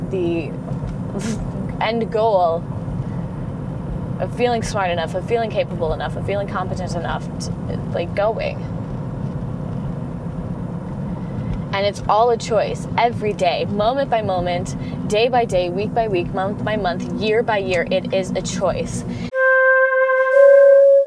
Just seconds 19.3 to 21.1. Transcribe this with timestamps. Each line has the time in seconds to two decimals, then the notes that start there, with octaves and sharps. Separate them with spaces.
19.32 C5
20.32 C#5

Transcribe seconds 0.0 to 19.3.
the end goal of feeling smart enough, of feeling capable enough, of feeling competent enough, to, like going. And it's all a choice every day, moment by moment, day by day, week by week, month by month, year by year. It is a choice.